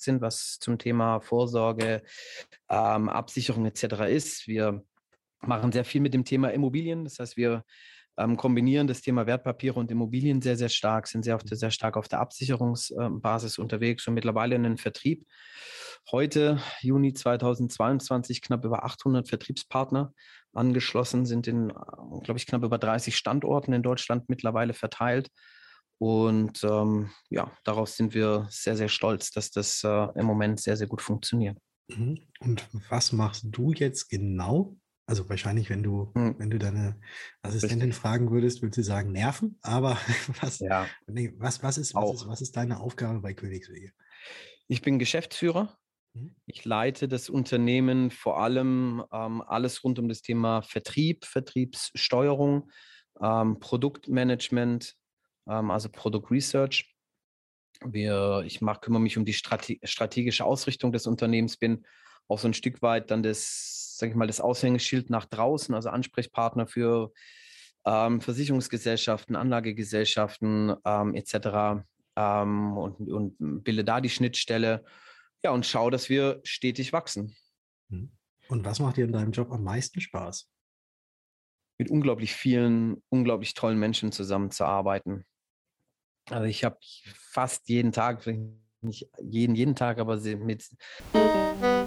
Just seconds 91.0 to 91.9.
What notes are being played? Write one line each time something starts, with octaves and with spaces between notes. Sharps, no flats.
G#3 A3 D#4
G3
B3